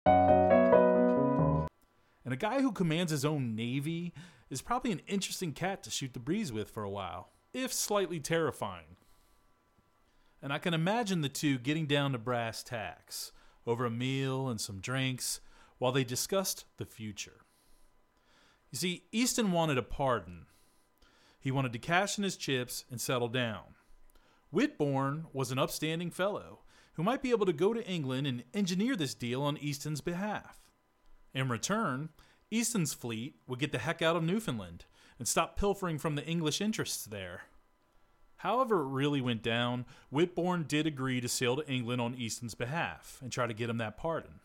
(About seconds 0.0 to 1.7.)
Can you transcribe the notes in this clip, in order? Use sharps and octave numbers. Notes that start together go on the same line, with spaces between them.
F#2 D#5 F#5
F#3 D#5 F#5
B3 C#5 E5
F#3 B4 D#5
B3
C#3
D#2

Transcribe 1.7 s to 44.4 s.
And a guy who commands his own navy is probably an interesting cat to shoot the breeze with for a while, if slightly terrifying. And I can imagine the two getting down to brass tacks over a meal and some drinks while they discussed the future. You see, Easton wanted a pardon. He wanted to cash in his chips and settle down. Whitbourne was an upstanding fellow who might be able to go to England and engineer this deal on Easton's behalf. In return, Easton's fleet would get the heck out of Newfoundland and stop pilfering from the English interests there. However, it really went down, Whitbourne did agree to sail to England on Easton's behalf and try to get him that pardon.